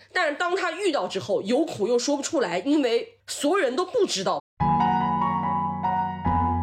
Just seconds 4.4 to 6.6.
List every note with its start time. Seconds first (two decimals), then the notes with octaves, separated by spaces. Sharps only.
4.60 F#2 D#3 F#3 A#3 G#5 B5
4.80 F#5 A#5
5.01 G#5 B5
5.21 A#5 C#6
5.43 G#5 B5
5.83 F#5 A#5
6.25 F2 F3 B3 G#5 B5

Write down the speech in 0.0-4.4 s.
但是当他遇到之后，有苦又说不出来，因为所有人都不知道。